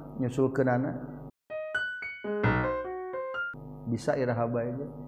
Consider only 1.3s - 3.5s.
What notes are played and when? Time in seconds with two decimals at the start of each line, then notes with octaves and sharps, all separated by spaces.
1.50 D#5
1.75 F#6
2.02 C#7
2.24 G#3
2.43 B1
2.64 C5
2.84 F#4
3.13 C5
3.34 F6